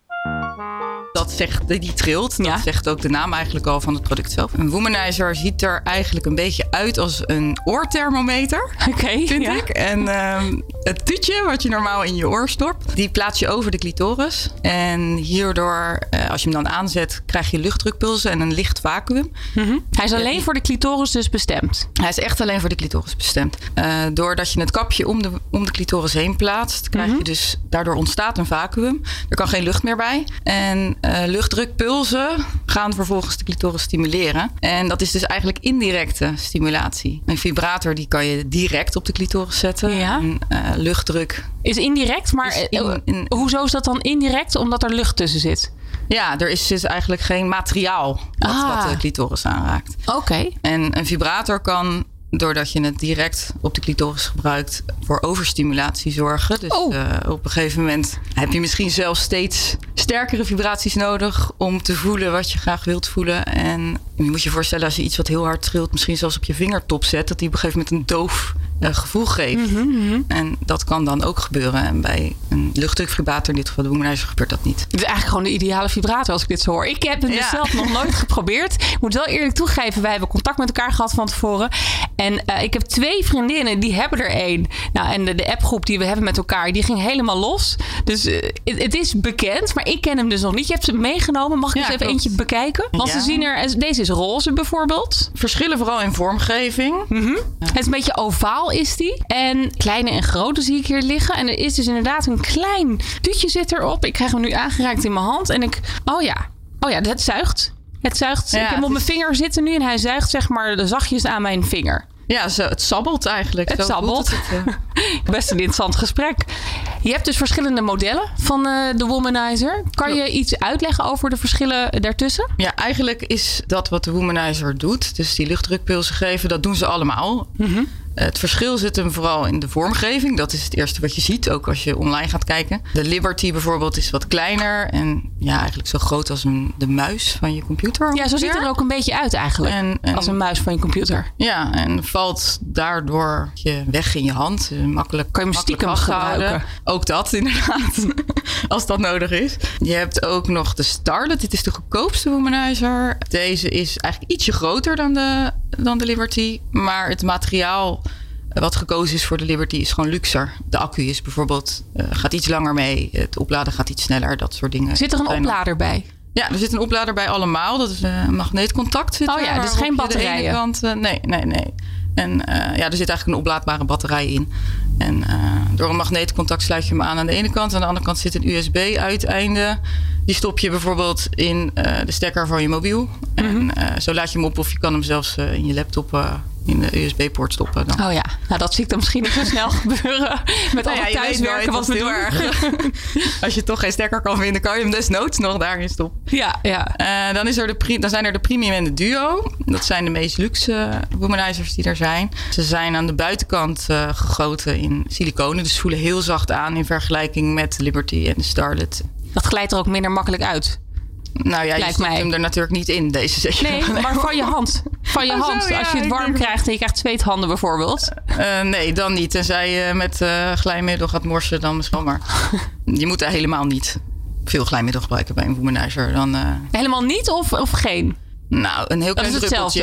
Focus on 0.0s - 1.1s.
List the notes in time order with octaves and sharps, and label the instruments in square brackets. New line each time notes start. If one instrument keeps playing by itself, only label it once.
[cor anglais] F5
[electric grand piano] D#2
C#6
[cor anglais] G#3
[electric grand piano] A#4 A5 D6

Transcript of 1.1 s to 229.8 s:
Dat, zegt, die, trilt. Ja. Dat zegt ook de naam eigenlijk al van het product zelf. Een womanizer ziet er eigenlijk een beetje uit als een oorthermometer. Oké. Vind ja. ik. En ehm, het tuutje wat je normaal in je oor stopt, die plaats je over de clitoris. En hierdoor, eh, als je hem dan aanzet, krijg je luchtdrukpulsen en een licht vacuüm. Mhm. Hij is alleen voor de clitoris dus bestemd. Hij is echt alleen voor de clitoris bestemd. Eh, doordat je het kapje om de, om de clitoris heen plaatst, krijg Mhm. je dus, daardoor ontstaat een vacuüm. Er kan geen lucht meer bij. En eh, luchtdrukpulsen gaan vervolgens de clitoris stimuleren. En dat is dus eigenlijk indirecte stimulatie. Een vibrator die kan je direct op de clitoris zetten. Ja. En, luchtdruk. Is indirect, maar Is in- eh, in- hoezo is dat dan indirect? Omdat er lucht tussen zit. Ja, er is dus eigenlijk geen materiaal wat, Ah. wat de clitoris aanraakt. Oké. En een vibrator kan, doordat je het direct op de clitoris gebruikt, voor overstimulatie zorgen. Dus Oh. eh, op een gegeven moment heb je misschien zelfs steeds sterkere vibraties nodig om te voelen wat je graag wilt voelen. En je moet je voorstellen als je iets wat heel hard trilt, misschien zelfs op je vingertop zet, dat die op een gegeven moment een doof gevoel geeft. Mhm, En dat kan dan ook gebeuren. En bij een luchtdrukvibrator, in dit geval de gebeurt dat niet. Het is eigenlijk gewoon de ideale vibrator als ik dit zo hoor. Ik heb het dus zelf nog nooit geprobeerd. Ik moet wel eerlijk toegeven, wij hebben contact met elkaar gehad van tevoren. En eh, ik heb twee vriendinnen, die hebben er één. Nou, en de, de appgroep die we hebben met elkaar, die ging helemaal los. Dus eh, het, is bekend, maar ik ken hem dus nog niet. Je hebt ze meegenomen. Mag ik Ja, eens even klopt. eentje bekijken? Want Ja. ze zien er, deze is roze bijvoorbeeld. Verschillen vooral in vormgeving. Het is een beetje ovaal is die. En kleine en grote zie ik hier liggen. En er is dus inderdaad een klein tuutje zit erop. Ik krijg hem nu aangereikt in mijn hand. En ik... Oh ja. Oh ja, het zuigt. Het zuigt. Ja, ik heb hem op mijn vinger zitten nu. En hij zuigt zeg maar de zachtjes aan mijn vinger. Ja, zo, het sabbelt eigenlijk. Het Zo sabbelt. het. Best een interessant gesprek. Je hebt dus verschillende modellen van eh, de Womanizer. Kan je iets uitleggen over de verschillen daartussen? Ja, eigenlijk is dat wat de womanizer doet. Dus die luchtdrukpulsen geven, dat doen ze allemaal. Mhm. Het verschil zit hem vooral in de vormgeving. Dat is het eerste wat je ziet, ook als je online gaat kijken. De Liberty bijvoorbeeld is wat kleiner. En ja, eigenlijk zo groot als een, de muis van je computer. Ja, zo ziet het er ook een beetje uit eigenlijk. En, en- Als een muis van je computer. Ja, en valt daardoor je weg in je hand. Eh, Makkelijk, Kan je hem stiekem gebruiken. Ook dat, inderdaad. Als dat nodig is. Je hebt ook nog de Starlet. Dit is de goedkoopste womanizer. Deze is eigenlijk ietsje groter dan de, dan de Liberty. Maar het materiaal wat gekozen is voor de Liberty is gewoon luxer. De accu is bijvoorbeeld, eh, gaat iets langer mee. Het opladen gaat iets sneller. Dat soort dingen. Zit er een oplader bij? ja, er zit een oplader bij allemaal. Dat is eh, een magneetcontact. Zit Oh ja, dus geen je de batterijen. ene kant, eh, nee, nee, nee. En ja, er zit eigenlijk een oplaadbare batterij in. En door een magneetcontact sluit je hem aan aan de ene kant. Aan de andere kant zit een USB-uiteinde. Die stop je bijvoorbeeld in de stekker van je mobiel. Mhm. En zo laat je hem op of je kan hem zelfs in je laptop in de USB-poort stoppen. Dan. Oh ja, nou dat zie ik dan misschien niet zo snel gebeuren. Met al Nou ja, het je weet thuiswerken wat dat we is doen. heel erg. Als je toch geen stekker kan vinden, kan je hem desnoods nog daarin stoppen. Ja, ja. Eh, dan, is er de dan zijn er de premium en de duo. Dat zijn de meest luxe womanizers die er zijn. Ze zijn aan de buitenkant eh, gegoten in siliconen. Dus voelen heel zacht aan in vergelijking met de Liberty en de Starlet. Dat glijdt er ook minder makkelijk uit. Nou ja, je Lijkt stopt mij. hem er natuurlijk niet in, deze je Nee, maar van je hand. Van je Oh, zo, hand. ja, Als je het warm denk- krijgt en je krijgt zweethanden bijvoorbeeld. Eh, nee, dan niet. Tenzij je met eh, glijmiddel gaat morsen, dan misschien. Maar je moet daar helemaal niet veel glijmiddel gebruiken bij een womanizer. Dan, eh, Helemaal niet of, of geen? Nou, een heel klein druppeltje.